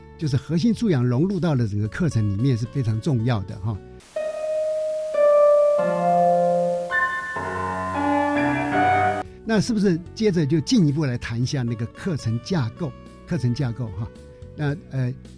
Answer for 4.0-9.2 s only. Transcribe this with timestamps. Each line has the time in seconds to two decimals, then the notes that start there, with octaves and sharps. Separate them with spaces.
4.16 D#5
5.14 D5
5.78 F3
6.90 C6 F#6 A6
7.36 F#2
7.94 D4 G#5
8.35 C2 G#6 D7
8.72 G2 G4 D#5 F#5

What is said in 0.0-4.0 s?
就是核心素养融入到了整个课程里面是非常重要的哈，